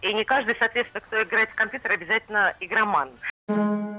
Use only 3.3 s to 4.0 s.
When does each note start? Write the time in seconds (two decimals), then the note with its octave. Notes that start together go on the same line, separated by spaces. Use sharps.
3.49 G#3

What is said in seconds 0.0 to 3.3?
И не каждый, соответственно, кто играет в компьютер, обязательно игроман.